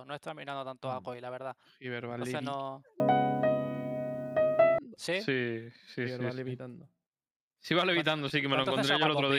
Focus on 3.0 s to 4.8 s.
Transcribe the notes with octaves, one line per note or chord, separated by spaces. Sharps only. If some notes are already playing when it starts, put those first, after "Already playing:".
Already playing: C#3 G#3 B3 D#5
F#5
D#5
D#5
E5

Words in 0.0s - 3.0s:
No he estado mirando tanto a Mm. Koi, la verdad. Va Entonces levi- no.